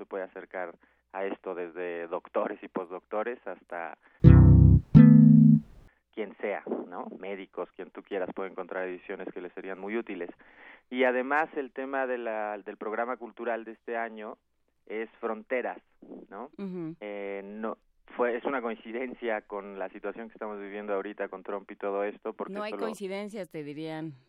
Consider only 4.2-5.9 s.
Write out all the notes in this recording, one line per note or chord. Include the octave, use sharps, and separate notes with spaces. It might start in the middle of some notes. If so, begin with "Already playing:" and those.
C#2 G2 C3 E3
D#3 A3 B3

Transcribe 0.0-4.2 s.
puede acercar a esto, desde doctores y postdoctores hasta